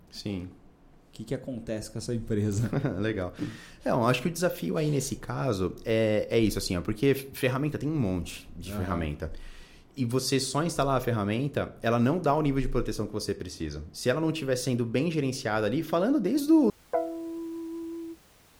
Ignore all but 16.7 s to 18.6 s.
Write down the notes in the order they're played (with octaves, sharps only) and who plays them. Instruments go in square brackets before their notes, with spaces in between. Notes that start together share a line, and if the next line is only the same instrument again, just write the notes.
[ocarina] E4 [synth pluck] B4 E5 F5